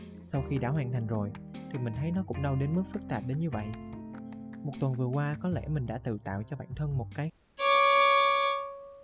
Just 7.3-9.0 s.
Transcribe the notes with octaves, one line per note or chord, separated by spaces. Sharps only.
C#5 D6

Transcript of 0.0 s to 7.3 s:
sau khi đã hoàn thành rồi, thì mình thấy nó cũng đâu đến mức phức tạp đến như vậy. Một tuần vừa qua, có lẽ mình đã tự tạo cho bản thân một cái